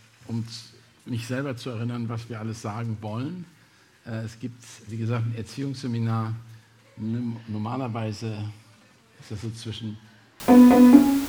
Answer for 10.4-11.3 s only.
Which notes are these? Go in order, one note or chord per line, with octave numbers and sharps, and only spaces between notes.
B3
B3
C#4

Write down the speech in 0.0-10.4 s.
um mich selber zu erinnern, was wir alles sagen wollen. Äh, es gibt, wie gesagt, ein Erziehungsseminar. Normalerweise ist das so zwischen